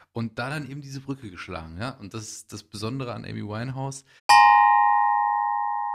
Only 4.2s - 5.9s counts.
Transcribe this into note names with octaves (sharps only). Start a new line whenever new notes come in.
G#5 A#5 C6 A#6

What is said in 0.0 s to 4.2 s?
und da dann eben diese Brücke geschlagen, ja. Und das ist das Besondere an Amy Winehouse,